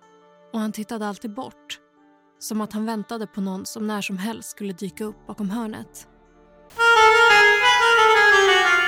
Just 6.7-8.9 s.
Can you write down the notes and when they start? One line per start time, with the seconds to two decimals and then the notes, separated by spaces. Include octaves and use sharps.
6.79 A#4
6.96 A4
7.13 A#4
7.29 G#4
7.63 B4
7.81 A#4
7.98 A4
8.08 A4
8.14 G#4
8.31 G4
8.47 F#4
8.64 F4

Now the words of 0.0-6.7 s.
Och han tittade alltid bort, som att han väntade på någon som när som helst skulle dyka upp bakom hörnet.